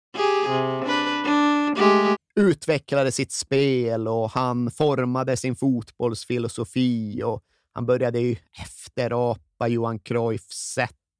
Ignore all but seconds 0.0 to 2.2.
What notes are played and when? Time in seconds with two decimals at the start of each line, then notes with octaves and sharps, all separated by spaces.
0.15 G4 G#4
0.50 C3
0.85 D4 B4
1.24 D4
1.75 G#3 A3 G4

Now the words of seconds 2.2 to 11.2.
utvecklade sitt spel och han formade sin fotbollsfilosofi och han började ju efterapa Johan Cruyffs sätt